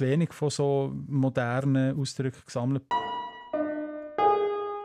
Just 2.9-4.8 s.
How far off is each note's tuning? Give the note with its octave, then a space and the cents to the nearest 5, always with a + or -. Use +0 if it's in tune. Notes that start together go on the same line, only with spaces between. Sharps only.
B5 -35
D4 +45
G#4 -20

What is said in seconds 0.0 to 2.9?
wenig von so modernen Ausdrücken gesammelt